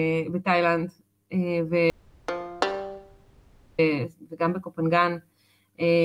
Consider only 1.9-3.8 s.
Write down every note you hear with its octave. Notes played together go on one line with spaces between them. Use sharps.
F3
G3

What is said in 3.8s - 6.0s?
וגם בקופנגן.